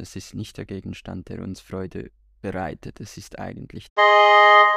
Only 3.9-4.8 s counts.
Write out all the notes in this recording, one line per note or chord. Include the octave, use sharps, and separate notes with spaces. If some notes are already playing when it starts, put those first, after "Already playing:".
G#4 D#5 C6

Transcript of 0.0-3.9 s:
Es ist nicht der Gegenstand, der uns Freude bereitet. Es ist eigentlich